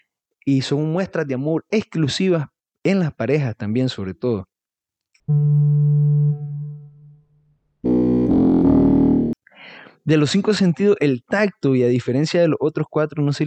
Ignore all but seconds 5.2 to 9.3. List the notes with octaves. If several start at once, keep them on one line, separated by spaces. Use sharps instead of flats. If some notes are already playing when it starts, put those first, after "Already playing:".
D3
B1
F1
D#1